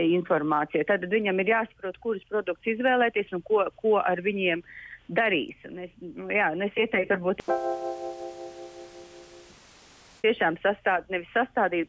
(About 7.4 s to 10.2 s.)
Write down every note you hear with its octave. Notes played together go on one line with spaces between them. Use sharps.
F4 G#4 C5 E5 G5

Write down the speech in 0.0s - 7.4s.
informācijā. Tad viņam ir jāsaprot, kurus produktus izvēlēties un ko, ko ar viņiem darīs. Un es, nu, jā, un es ieteiktu, varbūt